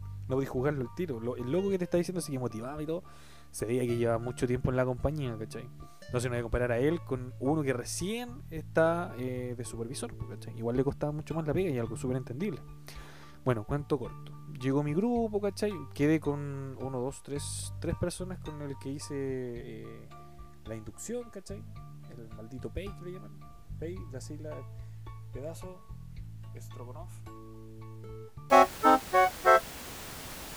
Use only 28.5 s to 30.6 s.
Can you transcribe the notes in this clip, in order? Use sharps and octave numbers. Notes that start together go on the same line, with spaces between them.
C4 F#4 C#5 E5 G#5
C4 D#4 A4
F#4 C#5 F#5
F#4 A4 C5 E5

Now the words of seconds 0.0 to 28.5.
no voy a jugarlo el tiro. el loco que te está diciendo así que motivaba y todo, se veía que lleva mucho tiempo en la compañía, ¿cachai? Entonces no voy a comparar a él con uno que recién está eh, de supervisor, ¿cachai? Igual le costaba mucho más la pega y algo súper entendible. Bueno, cuento corto. Llegó mi grupo, ¿cachai? Quedé con uno, dos, tres, tres personas con el que hice eh, la inducción, ¿cachai? El maldito Pay que le llaman. Pay, la sigla pedazo, Strogonoff